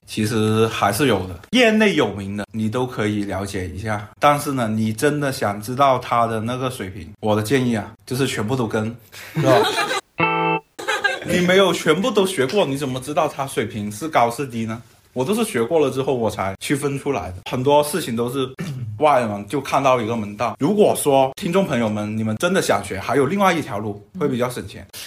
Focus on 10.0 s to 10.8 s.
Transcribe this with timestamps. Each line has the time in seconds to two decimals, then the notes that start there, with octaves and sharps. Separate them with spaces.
10.20 E3
10.23 A4
10.26 G4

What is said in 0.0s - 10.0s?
其实还是有的，业内有名的你都可以了解一下。但是呢，你真的想知道他的那个水平，我的建议啊，就是全部都跟，是吧？